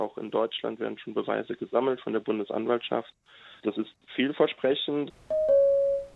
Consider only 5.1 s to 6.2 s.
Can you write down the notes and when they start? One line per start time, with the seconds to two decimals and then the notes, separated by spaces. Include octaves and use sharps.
5.30 D#5
5.49 C#5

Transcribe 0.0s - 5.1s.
Auch in Deutschland werden schon Beweise gesammelt von der Bundesanwaltschaft. Das ist vielversprechend.